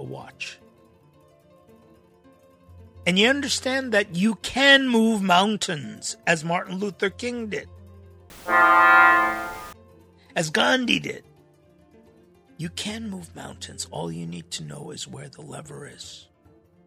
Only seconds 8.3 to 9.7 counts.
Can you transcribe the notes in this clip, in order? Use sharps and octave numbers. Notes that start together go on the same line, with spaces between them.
A2 F3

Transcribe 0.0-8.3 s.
watch. And you understand that you can move mountains as Martin Luther King did,